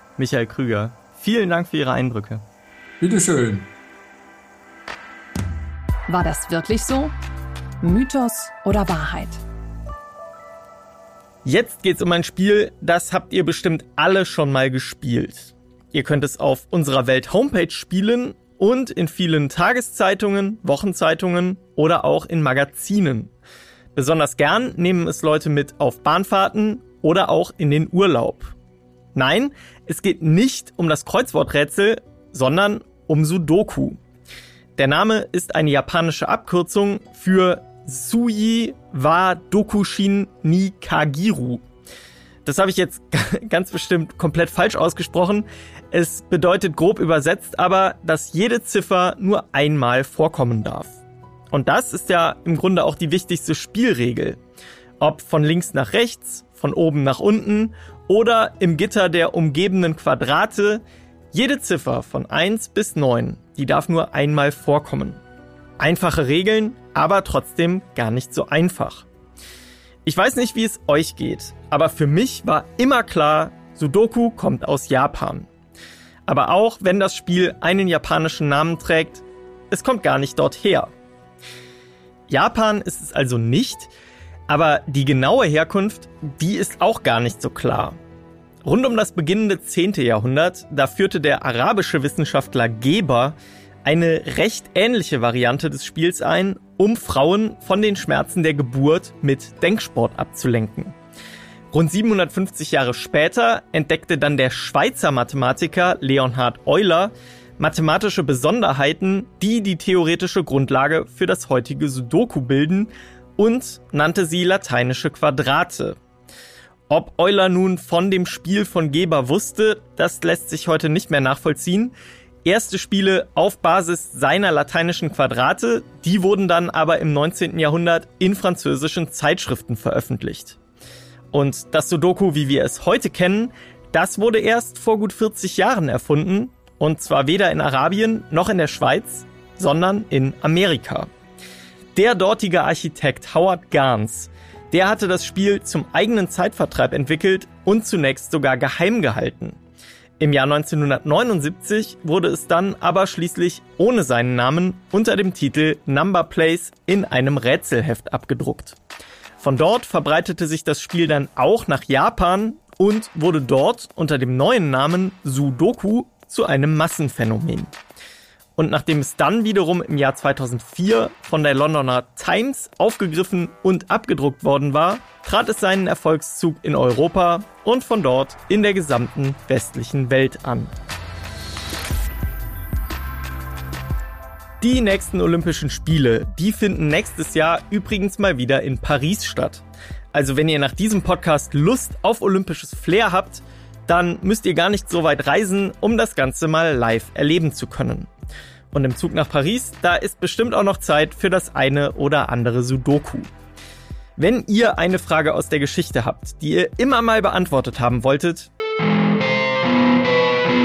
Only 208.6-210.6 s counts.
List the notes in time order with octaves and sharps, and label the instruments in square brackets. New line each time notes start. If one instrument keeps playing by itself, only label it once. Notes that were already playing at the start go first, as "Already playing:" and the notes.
Already playing: [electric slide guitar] A4
E3 G#3
C3 C5
F3 B3
C3 B4
F3 B3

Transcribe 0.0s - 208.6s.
Michael Krüger, vielen Dank für Ihre Eindrücke. Bitteschön. War das wirklich so? Mythos oder Wahrheit? Jetzt geht's um ein Spiel, das habt ihr bestimmt alle schon mal gespielt. Ihr könnt es auf unserer Welt Homepage spielen und in vielen Tageszeitungen, Wochenzeitungen oder auch in Magazinen. Besonders gern nehmen es Leute mit auf Bahnfahrten oder auch in den Urlaub. Nein, es geht nicht um das Kreuzworträtsel, sondern um Sudoku. Der Name ist eine japanische Abkürzung für Suyi wa Dokushin ni Kagiru. Das habe ich jetzt ganz bestimmt komplett falsch ausgesprochen. Es bedeutet grob übersetzt aber, dass jede Ziffer nur einmal vorkommen darf. Und das ist ja im Grunde auch die wichtigste Spielregel. Ob von links nach rechts, von oben nach unten oder im Gitter der umgebenden Quadrate, jede Ziffer von 1 bis 9, die darf nur einmal vorkommen. Einfache Regeln, aber trotzdem gar nicht so einfach. Ich weiß nicht, wie es euch geht, aber für mich war immer klar, Sudoku kommt aus Japan. Aber auch wenn das Spiel einen japanischen Namen trägt, es kommt gar nicht dort her. Japan ist es also nicht, aber die genaue Herkunft, die ist auch gar nicht so klar. Rund um das beginnende 10. Jahrhundert, da führte der arabische Wissenschaftler Geber eine recht ähnliche Variante des Spiels ein, um Frauen von den Schmerzen der Geburt mit Denksport abzulenken. Rund 750 Jahre später entdeckte dann der Schweizer Mathematiker Leonhard Euler mathematische Besonderheiten, die die theoretische Grundlage für das heutige Sudoku bilden und nannte sie lateinische Quadrate. Ob Euler nun von dem Spiel von Geber wusste, das lässt sich heute nicht mehr nachvollziehen. Erste Spiele auf Basis seiner lateinischen Quadrate, die wurden dann aber im 19. Jahrhundert in französischen Zeitschriften veröffentlicht. Und das Sudoku, wie wir es heute kennen, das wurde erst vor gut 40 Jahren erfunden und zwar weder in Arabien noch in der Schweiz, sondern in Amerika. Der dortige Architekt Howard Garns, der hatte das Spiel zum eigenen Zeitvertreib entwickelt und zunächst sogar geheim gehalten. Im Jahr 1979 wurde es dann aber schließlich ohne seinen Namen unter dem Titel Number Place in einem Rätselheft abgedruckt. Von dort verbreitete sich das Spiel dann auch nach Japan und wurde dort unter dem neuen Namen Sudoku zu einem Massenphänomen. Und nachdem es dann wiederum im Jahr 2004 von der Londoner Times aufgegriffen und abgedruckt worden war, trat es seinen Erfolgszug in Europa und von dort in der gesamten westlichen Welt an. Die nächsten Olympischen Spiele, die finden nächstes Jahr übrigens mal wieder in Paris statt. Also wenn ihr nach diesem Podcast Lust auf olympisches Flair habt, dann müsst ihr gar nicht so weit reisen, um das Ganze mal live erleben zu können. Und im Zug nach Paris, da ist bestimmt auch noch Zeit für das eine oder andere Sudoku. Wenn ihr eine Frage aus der Geschichte habt, die ihr immer mal beantwortet haben wolltet,